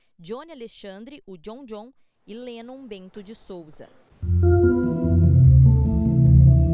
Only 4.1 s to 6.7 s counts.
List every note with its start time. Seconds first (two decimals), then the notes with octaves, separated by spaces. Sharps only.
4.22 F2
4.43 F4
4.63 B3
4.84 E3
5.04 F2
5.24 C3
5.44 D2
5.66 A3
5.86 E3
6.06 C3
6.27 D2
6.47 E3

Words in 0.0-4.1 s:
Johnny Alexandre, o John John e Lennon Bento de Souza.